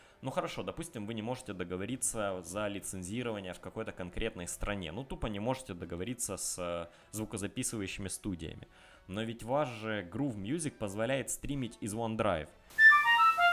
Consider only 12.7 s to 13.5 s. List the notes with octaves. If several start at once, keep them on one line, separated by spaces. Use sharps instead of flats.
A6
D6
A#5
E6
F5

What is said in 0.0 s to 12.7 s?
Ну хорошо, допустим, вы не можете договориться за лицензирование в какой-то конкретной стране. Ну тупо не можете договориться с э, звукозаписывающими студиями. Но ведь ваш же Groove Music позволяет стримить из OneDrive.